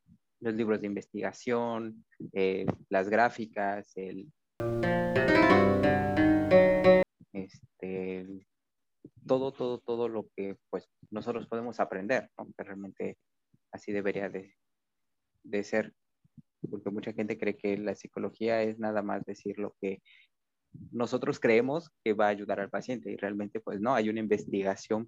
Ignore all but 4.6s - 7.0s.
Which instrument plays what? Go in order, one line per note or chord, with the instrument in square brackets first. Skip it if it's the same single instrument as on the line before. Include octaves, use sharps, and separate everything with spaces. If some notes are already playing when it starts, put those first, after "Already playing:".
Already playing: [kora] A#2
F3
C3
D#4
E4
F4
G2 F#4
D3
D#3
F#3
F#3